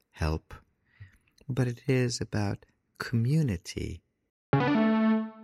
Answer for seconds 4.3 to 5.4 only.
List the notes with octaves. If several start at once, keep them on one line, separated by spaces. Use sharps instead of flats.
C#3
B3
D4
A3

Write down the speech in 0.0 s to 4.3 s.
help, but it is about community